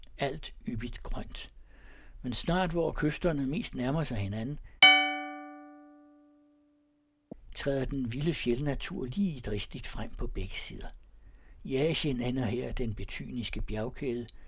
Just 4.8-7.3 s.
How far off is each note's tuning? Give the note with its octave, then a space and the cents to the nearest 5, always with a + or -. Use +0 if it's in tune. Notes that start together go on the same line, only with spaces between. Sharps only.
D4 +0 F#5 +35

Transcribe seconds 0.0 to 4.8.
Alt yppigt grønt. Men snart hvor kysterne mest nærmer sig hinanden,